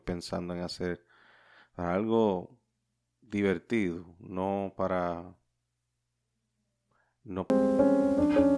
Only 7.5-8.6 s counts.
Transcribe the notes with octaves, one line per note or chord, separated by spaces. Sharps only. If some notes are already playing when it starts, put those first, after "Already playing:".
Already playing: G3 G#3 C4
C#4
D4
C#4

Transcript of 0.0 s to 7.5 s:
pensando en hacer para algo divertido, no para no